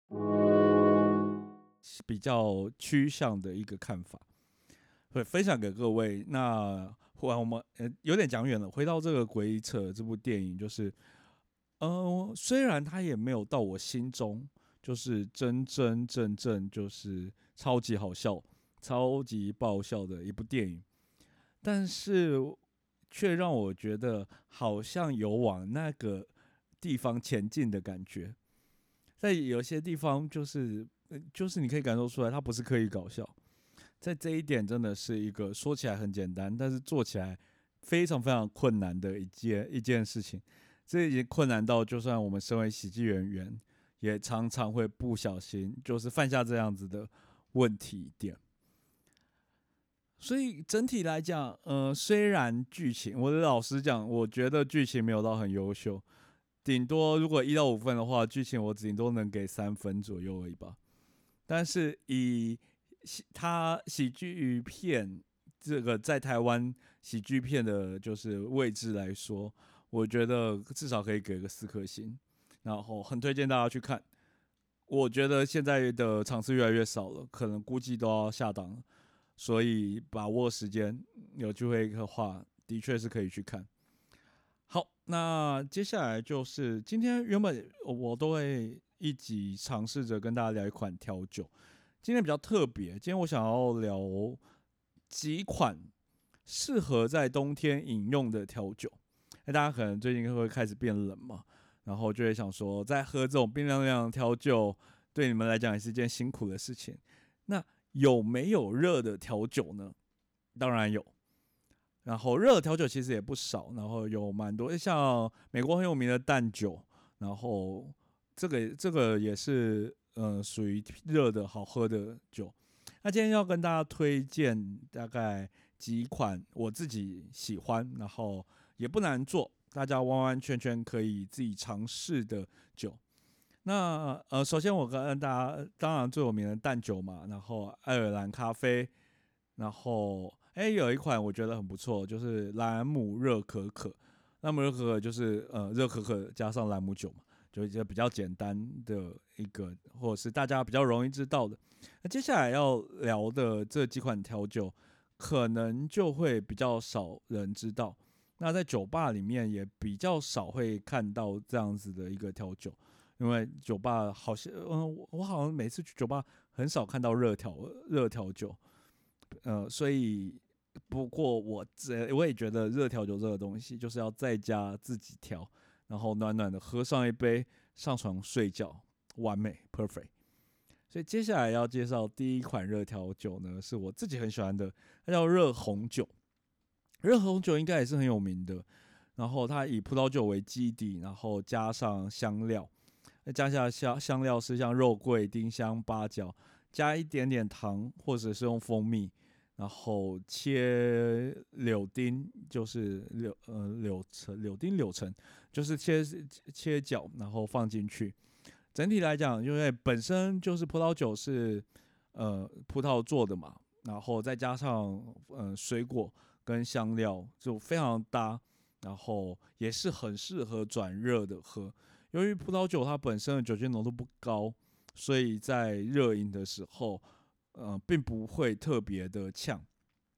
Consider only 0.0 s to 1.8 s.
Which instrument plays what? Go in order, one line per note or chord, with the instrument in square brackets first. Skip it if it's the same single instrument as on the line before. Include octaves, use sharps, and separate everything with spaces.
[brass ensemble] G#2 E3 G#3 F#4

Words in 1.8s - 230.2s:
比较趋向的一个看法，会分享给各位。那忽然我们呃有点讲远了，回到这个《鬼扯》这部电影，就是呃，虽然它也没有到我心中就是真真正正就是超级好笑、超级爆笑的一部电影，但是。却让我觉得好像有往那个地方前进的感觉，在有些地方就是，就是你可以感受出来，它不是刻意搞笑，在这一点真的是一个说起来很简单，但是做起来非常非常困难的一件一件事情。这已经困难到，就算我们身为喜剧演员，也常常会不小心就是犯下这样子的问题点。所以整体来讲，呃，虽然剧情，我老实讲，我觉得剧情没有到很优秀，顶多如果一到五分的话，剧情我顶多能给三分左右而已吧。但是以他喜剧片这个在台湾喜剧片的就是位置来说，我觉得至少可以给个四颗星，然后很推荐大家去看。我觉得现在的场次越来越少了，可能估计都要下档了。所以把握时间，有机会的话，的确是可以去看。好，那接下来就是今天原本我都会一起尝试着跟大家聊一款调酒，今天比较特别，今天我想要聊几款适合在冬天饮用的调酒。那大家可能最近会开始变冷嘛，然后就会想说，在喝这种冰凉凉调酒，对你们来讲也是一件辛苦的事情。那有没有热的调酒呢？当然有，然后热调酒其实也不少，然后有蛮多，像美国很有名的淡酒，然后这个这个也是呃属于热的好喝的酒。那今天要跟大家推荐大概几款我自己喜欢，然后也不难做，大家完完全全可以自己尝试的酒。那呃，首先我跟大家，当然最有名的淡酒嘛，然后爱尔兰咖啡，然后哎，有一款我觉得很不错，就是兰姆热可可。兰姆热可可就是呃热可可加上兰姆酒嘛，就一个比较简单的一个，或者是大家比较容易知道的。那接下来要聊的这几款调酒，可能就会比较少人知道。那在酒吧里面也比较少会看到这样子的一个调酒。因为酒吧好像，嗯，我好像每次去酒吧很少看到热调热调酒，呃，所以不过我这我也觉得热调酒这个东西就是要在家自己调，然后暖暖的喝上一杯，上床睡觉，完美 perfect。所以接下来要介绍第一款热调酒呢，是我自己很喜欢的，它叫热红酒。热红酒应该也是很有名的，然后它以葡萄酒为基底，然后加上香料。再加下香香料是像肉桂、丁香、八角，加一点点糖，或者是用蜂蜜，然后切柳丁，就是柳呃柳橙、柳丁、柳橙，就是切切角，然后放进去。整体来讲，因为本身就是葡萄酒是呃葡萄做的嘛，然后再加上呃水果跟香料，就非常搭，然后也是很适合转热的喝。由于葡萄酒它本身的酒精浓度不高，所以在热饮的时候，呃，并不会特别的呛。